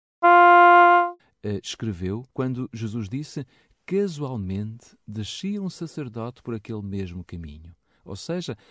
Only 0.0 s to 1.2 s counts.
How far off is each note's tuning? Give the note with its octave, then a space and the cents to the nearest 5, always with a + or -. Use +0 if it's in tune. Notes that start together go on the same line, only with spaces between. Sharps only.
F4 +5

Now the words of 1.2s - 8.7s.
eh, escreveu quando Jesus disse: Casualmente descia um sacerdote por aquele mesmo caminho. Ou seja,